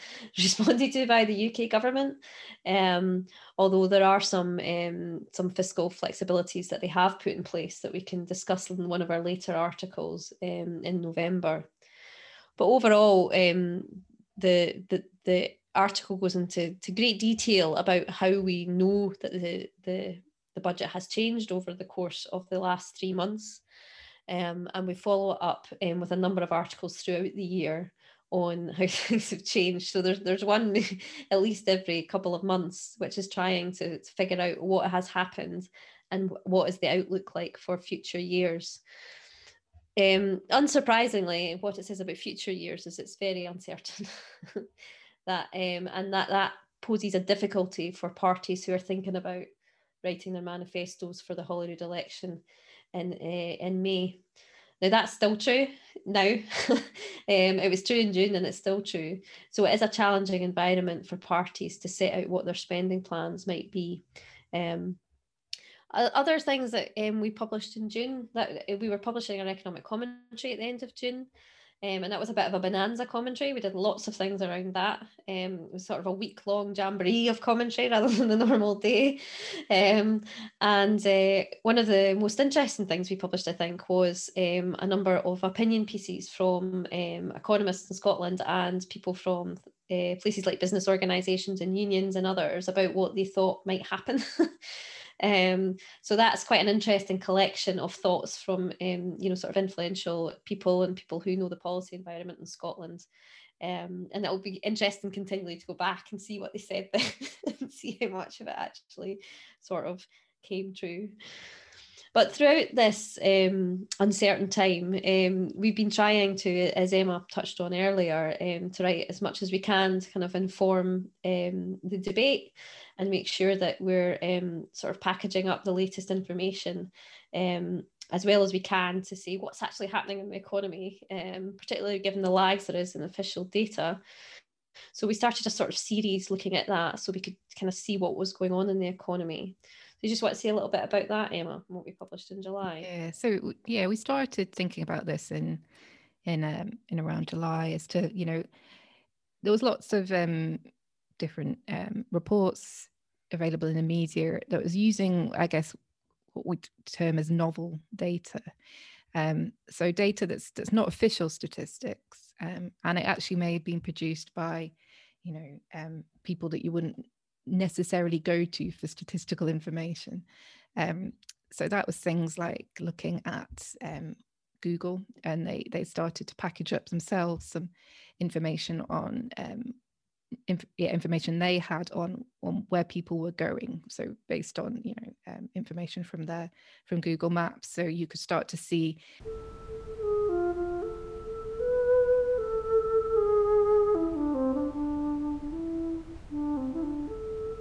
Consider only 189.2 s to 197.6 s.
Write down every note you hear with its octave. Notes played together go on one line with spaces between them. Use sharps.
A4
A4
G#4
F4
F4
A4
B4
A4
G#4
E4
D4
C4
D4
D4
D4
E4
D4
C4
E4
D4
A4